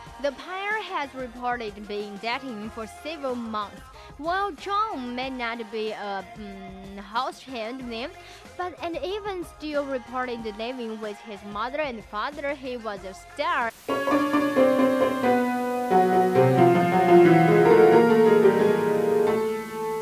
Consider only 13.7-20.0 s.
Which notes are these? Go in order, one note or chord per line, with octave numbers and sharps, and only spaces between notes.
C#4 C#5
C#5
D4 D5
D4 D5
C4 C5
C4 C5
C4 C5
B3 B4
F#3 F#4
F#3 F#4
C3 C4
F3 F4
F3 F4
F#3 F#4
F3 F4
E3 E4
G#3 G#4
A#4
A3 A4
A#3 A#4
A3 A4
G#3 G#4
G3 G4
G#3 G#4
A3 A4